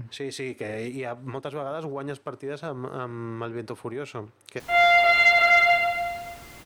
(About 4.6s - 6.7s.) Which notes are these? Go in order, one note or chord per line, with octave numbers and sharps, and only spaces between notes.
F5
F5
F5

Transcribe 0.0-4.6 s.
Sí, sí, que hi ha moltes vegades guanyes partides amb, amb el Viento Furioso, que